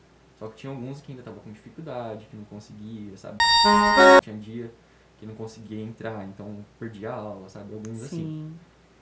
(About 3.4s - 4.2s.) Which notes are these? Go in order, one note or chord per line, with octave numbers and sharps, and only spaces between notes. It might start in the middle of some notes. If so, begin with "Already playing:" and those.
Already playing: A#5
G#3
C#4 F#4